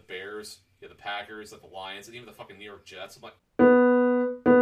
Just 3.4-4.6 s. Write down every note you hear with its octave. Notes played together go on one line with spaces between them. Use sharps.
B3
B3